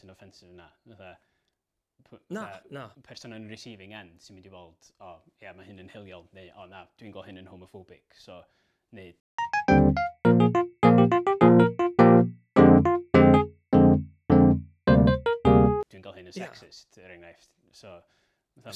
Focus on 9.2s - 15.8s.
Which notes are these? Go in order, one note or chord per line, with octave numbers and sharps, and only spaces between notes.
A#5
G#5
D#2 D3 G3 C4 G5
F5
A#2 F3 A#3 A#4
G#4
F4
A#2 F3 A#3 G#4
G4
F4
G4
A#2 F3 A#3 G#4
A#4
F4
A#2 F3 A#3 G4
F2 D3 G#3 C4 G4
F4
F2 D3 G#3 C4 G4
G#4
F2 D3 G#3 C4
F2 D3 G#3 C4
D2 C3 G3 A#3 C5
C5
A#4
D2 C3 G3 A#3 G#4